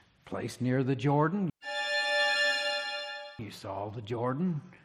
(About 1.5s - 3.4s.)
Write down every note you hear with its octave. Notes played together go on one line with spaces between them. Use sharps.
D5 G#5 F6 A6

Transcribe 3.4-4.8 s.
You saw the Jordan